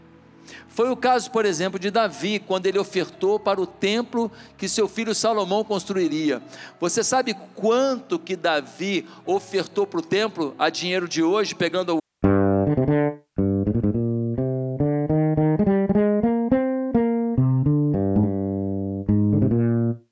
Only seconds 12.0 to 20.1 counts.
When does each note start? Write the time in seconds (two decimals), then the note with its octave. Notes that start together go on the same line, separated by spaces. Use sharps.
12.24 G2
12.67 D3
12.77 C3
12.88 D3
13.38 G2
13.67 G#2
13.75 A#2
13.83 G#2
13.94 A#2
14.38 C3
14.80 D3
15.10 D#3
15.37 D#3
15.59 G#3
15.66 G3
15.89 G3
15.95 G#3
16.23 A#3
16.52 C4
16.95 A#3
17.38 C3
17.66 D3
17.94 G2
18.16 G#2
18.23 G2
19.09 G#2
19.33 D3
19.42 C3
19.51 A#2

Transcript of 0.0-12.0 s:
Foi o caso, por exemplo, de Davi, quando ele ofertou para o templo que seu filho Salomão construiria. Você sabe quanto que Davi ofertou para o templo a dinheiro de hoje, pegando o